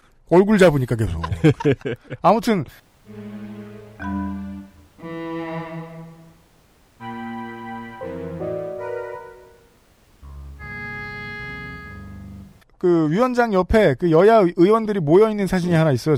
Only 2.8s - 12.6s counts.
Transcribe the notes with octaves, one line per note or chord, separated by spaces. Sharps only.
A2 G#3 A3
E2 G3 D4 B5
E3
A#2 G5 B5
F2 E3 A#4 C5
A2 F#4 D5 D#5
A#4 B4
C#2
G1 C2 A#2 G#4
A#1 D#2 C3
D2 G2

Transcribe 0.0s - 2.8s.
얼굴 잡으니까 계속. 아무튼